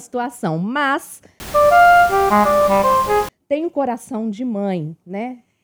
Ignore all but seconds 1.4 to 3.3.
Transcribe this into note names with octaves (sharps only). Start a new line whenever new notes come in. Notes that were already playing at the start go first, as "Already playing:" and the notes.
D5
F5
G4
G#3
D5
G3
C5
G#4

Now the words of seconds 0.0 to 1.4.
situação, mas